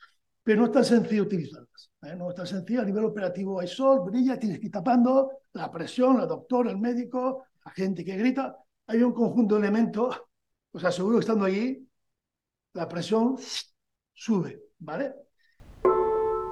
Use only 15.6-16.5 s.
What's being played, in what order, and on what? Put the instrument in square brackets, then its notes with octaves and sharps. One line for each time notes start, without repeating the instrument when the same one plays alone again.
[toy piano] F#4 [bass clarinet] A4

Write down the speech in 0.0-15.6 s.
pero no es tan sencillo utilizarlas. ¿eh? No es tan sencillo a nivel operativo. Hay sol, brilla, tienes que ir tapando la presión, el doctor, el médico, la gente que grita. Hay un conjunto de elementos, os aseguro que estando allí, la presión sube, ¿vale?